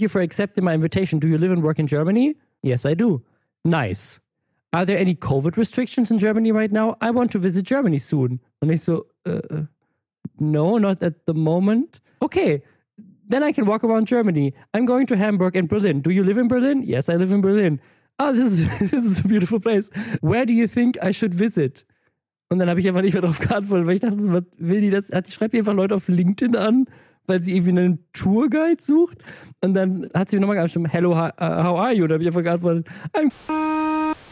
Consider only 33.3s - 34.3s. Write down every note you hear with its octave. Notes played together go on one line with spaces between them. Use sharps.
D#4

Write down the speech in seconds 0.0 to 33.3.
you for accepting my invitation. Do you live and work in Germany? Yes, I do. Nice. Are there any COVID restrictions in Germany right now? I want to visit Germany soon. Und ich so, uh, no, not at the moment. Okay, then I can walk around Germany. I'm going to Hamburg and Berlin. Do you live in Berlin? Yes, I live in Berlin. Oh, this is, this is a beautiful place. Where do you think I should visit? Und dann habe ich einfach nicht mehr darauf geantwortet, weil ich dachte, was will die das? Hat die schreibt die einfach Leute auf LinkedIn an, weil sie irgendwie einen Tourguide sucht. Und dann hat sie mir nochmal geschrieben, hello, uh, how are you? Und dann habe ich einfach geantwortet, I'm